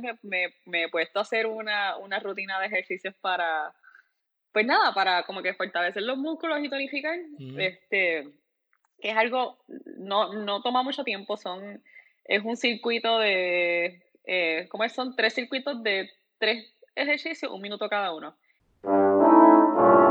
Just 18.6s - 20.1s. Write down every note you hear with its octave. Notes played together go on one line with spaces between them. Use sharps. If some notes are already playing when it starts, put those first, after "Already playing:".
G2
A3 C#4 D#4 E4
C2 G2 A#2 A3 C#4 F4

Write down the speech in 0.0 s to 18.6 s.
me, me, me he puesto a hacer una, una rutina de ejercicios para, pues nada, para como que fortalecer los músculos y tonificar. Mm. Este, que es algo, no, no toma mucho tiempo, son, es un circuito de, eh, ¿cómo es? Son tres circuitos de tres ejercicios, un minuto cada uno.